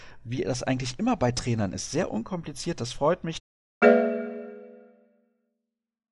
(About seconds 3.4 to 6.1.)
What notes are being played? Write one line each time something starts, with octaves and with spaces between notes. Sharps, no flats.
G#3 A#3 G#4 B4 D5 E5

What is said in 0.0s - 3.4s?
wie das eigentlich immer bei Trainern ist, sehr unkompliziert. Das freut mich.